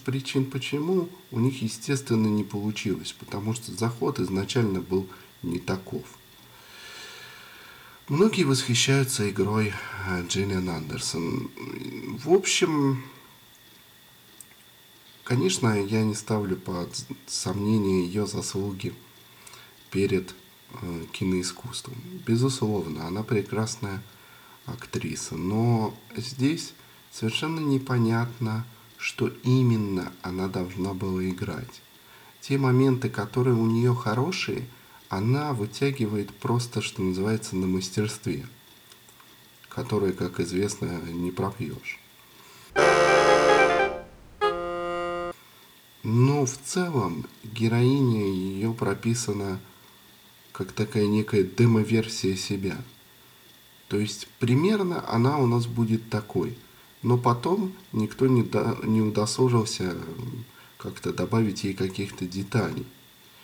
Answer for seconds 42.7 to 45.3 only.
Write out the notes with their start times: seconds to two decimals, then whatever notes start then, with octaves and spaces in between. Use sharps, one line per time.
42.76 D2 D3 F3 G4
42.88 G4
43.08 G4
43.18 G#4
43.29 G#4
43.49 G#4
43.59 G4
43.70 F4
43.80 G4
44.42 F3 G#4